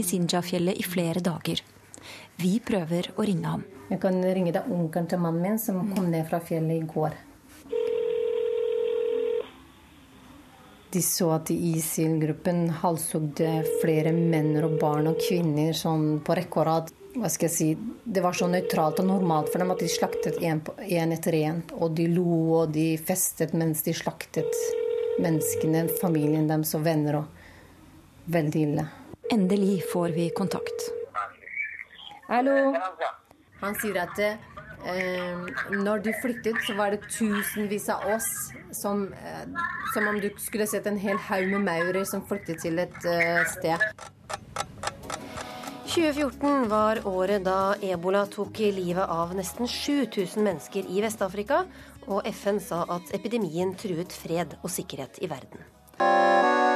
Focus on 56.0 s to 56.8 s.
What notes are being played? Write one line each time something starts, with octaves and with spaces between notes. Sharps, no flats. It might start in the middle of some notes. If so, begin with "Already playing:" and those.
Already playing: G3 C4 F4 C#5
B3 D4 F#4